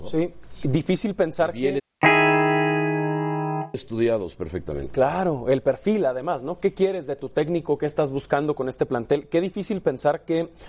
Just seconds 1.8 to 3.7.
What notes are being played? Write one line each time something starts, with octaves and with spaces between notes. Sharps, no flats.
D#3 E4 G#4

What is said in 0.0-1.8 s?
¿no? Sí, difícil pensar Bien que...